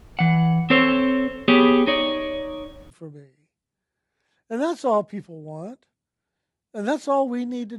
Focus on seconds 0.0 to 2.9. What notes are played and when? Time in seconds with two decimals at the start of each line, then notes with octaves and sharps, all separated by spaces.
0.19 E3 F#5
0.70 C4 A4 C5 C#5
1.48 B3 G4 G#4 C#5
1.87 D#4 C#5 D5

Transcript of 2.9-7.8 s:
for me. And that's all people want. And that's all we need to